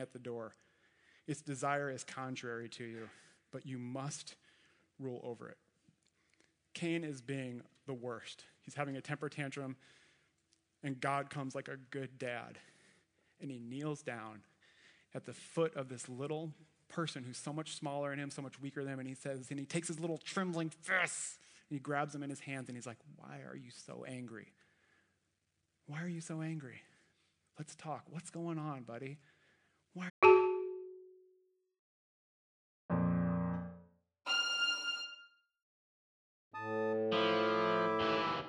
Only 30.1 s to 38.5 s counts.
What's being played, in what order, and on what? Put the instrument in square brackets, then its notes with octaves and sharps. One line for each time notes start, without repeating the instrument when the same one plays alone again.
[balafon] F#4 G#4 A5
[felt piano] F2 A#2 F3
[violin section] F6
[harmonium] A2 [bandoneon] A5 D#6
[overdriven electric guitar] F3 [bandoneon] E4 E5 D6
[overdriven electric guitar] D#2 E3